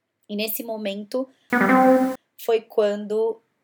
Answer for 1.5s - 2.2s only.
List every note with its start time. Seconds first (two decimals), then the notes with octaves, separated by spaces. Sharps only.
1.53 B3
1.61 G3
1.69 C4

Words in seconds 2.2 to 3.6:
foi quando